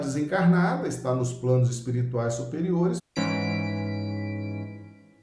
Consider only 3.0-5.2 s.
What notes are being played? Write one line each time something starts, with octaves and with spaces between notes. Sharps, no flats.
G#2 E3 C#4 B6 D7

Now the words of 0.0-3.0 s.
desencarnada, está nos planos espirituais superiores,